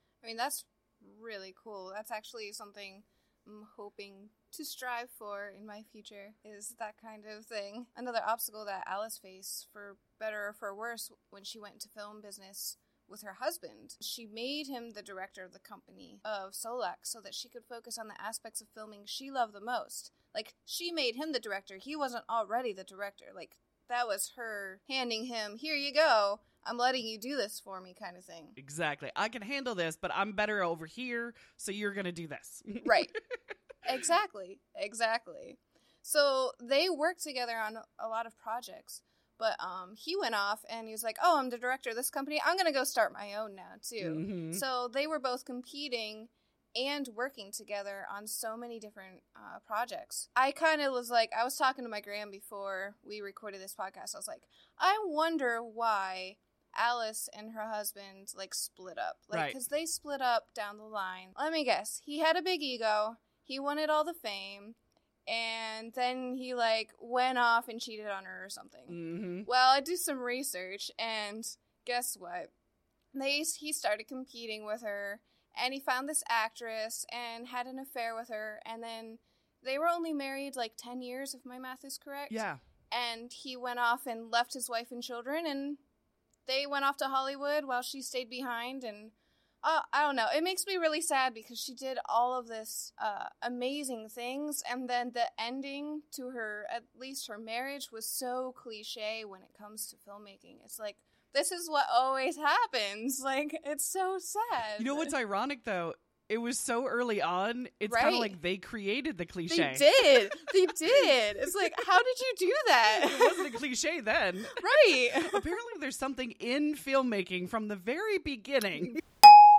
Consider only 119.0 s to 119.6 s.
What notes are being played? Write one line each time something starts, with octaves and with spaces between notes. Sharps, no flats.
G#5